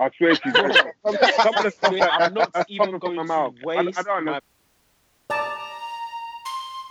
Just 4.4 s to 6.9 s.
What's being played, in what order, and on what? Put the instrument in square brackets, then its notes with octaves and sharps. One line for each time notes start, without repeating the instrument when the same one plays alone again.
[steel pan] D5 A5 [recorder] A#5
[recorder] C6